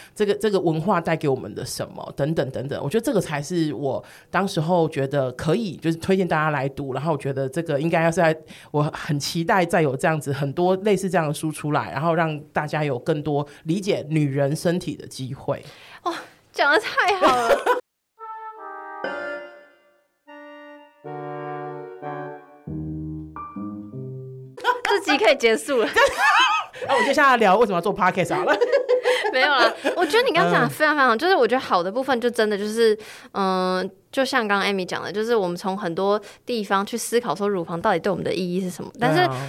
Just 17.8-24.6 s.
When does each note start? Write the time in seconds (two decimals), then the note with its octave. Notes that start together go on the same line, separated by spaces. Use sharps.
18.20 A4
18.58 D#4 G4 G#4
19.04 D4 F4 C#5
20.28 D4 A#5
21.05 D3 F#4 A#4
22.02 D3 C#4 F#4 G5
22.67 D#2
23.36 D6
23.56 G#2
23.92 C3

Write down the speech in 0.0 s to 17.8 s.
这个这个文化带给我们的什么等等等等。我觉得这个才是我当时候觉得可以，就是推荐大家来读。然后我觉得这个应该要是在，我很期待再有这样子很多类似这样的书出来，然后让大家有更多理解女人身体的机会。哦，讲的太好了，